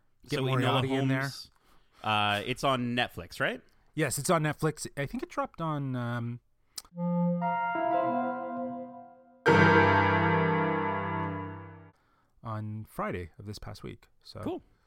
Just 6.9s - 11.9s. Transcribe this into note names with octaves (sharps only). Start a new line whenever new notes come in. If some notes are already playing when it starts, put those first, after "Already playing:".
F3
F5 A#5
E4
C5 F5 B5
B3
G2 E3 A4 A#4 G6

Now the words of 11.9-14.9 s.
on Friday of this past week. So Cool.